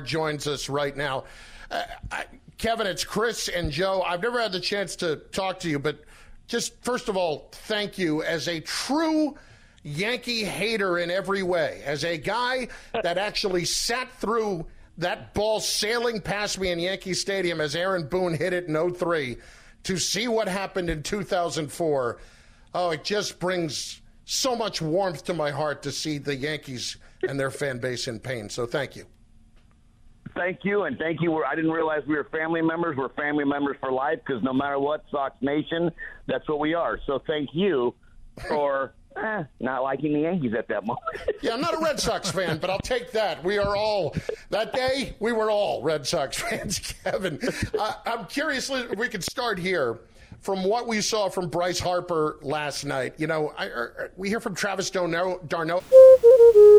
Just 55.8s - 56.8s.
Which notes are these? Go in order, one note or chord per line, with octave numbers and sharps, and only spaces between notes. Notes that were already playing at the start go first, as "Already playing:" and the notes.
C5
A#4
C5
A#4
G#4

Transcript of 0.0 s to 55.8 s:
joins us right now. Uh, I, Kevin, it's Chris and Joe. I've never had the chance to talk to you, but just first of all, thank you as a true Yankee hater in every way, as a guy that actually sat through that ball sailing past me in Yankee Stadium as Aaron Boone hit it in 03 to see what happened in 2004. Oh, it just brings so much warmth to my heart to see the Yankees and their fan base in pain. So thank you thank you, and thank you. I didn't realize we were family members. We're family members for life because no matter what, Sox Nation, that's what we are. So thank you for eh, not liking the Yankees at that moment. yeah, I'm not a Red Sox fan, but I'll take that. We are all, that day, we were all Red Sox fans, Kevin. Uh, I'm curious, we could start here from what we saw from Bryce Harper last night, you know, I, er, we hear from Travis d'Arnaud